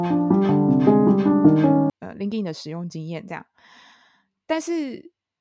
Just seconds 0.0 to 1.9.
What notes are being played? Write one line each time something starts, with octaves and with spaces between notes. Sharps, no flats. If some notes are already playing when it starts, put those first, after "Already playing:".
Already playing: F3 F4
D4
G3
D3
C3
G#3
G3
D4
D#3
C#4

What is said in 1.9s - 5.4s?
呃，LinkedIn 的使用经验这样，但是